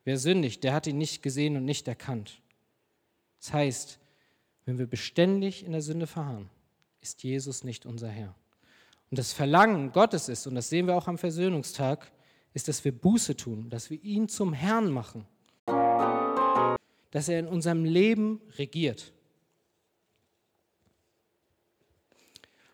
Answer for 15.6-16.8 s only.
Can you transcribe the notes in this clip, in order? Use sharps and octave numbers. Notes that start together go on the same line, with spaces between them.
A#2 A#3 C#4
B3 G4 A4 D#5
C5 G#5
B2 G#4 A#4 C#6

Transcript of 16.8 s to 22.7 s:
dass er in unserem Leben regiert.